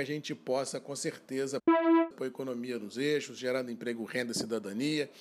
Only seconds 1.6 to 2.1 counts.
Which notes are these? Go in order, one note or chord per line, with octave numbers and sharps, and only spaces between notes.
E4